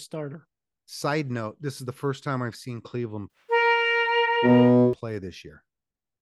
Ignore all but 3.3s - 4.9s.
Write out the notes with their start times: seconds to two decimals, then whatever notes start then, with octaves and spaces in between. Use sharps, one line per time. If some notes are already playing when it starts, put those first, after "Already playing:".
3.50 A#4
4.44 B2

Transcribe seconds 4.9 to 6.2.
play this year.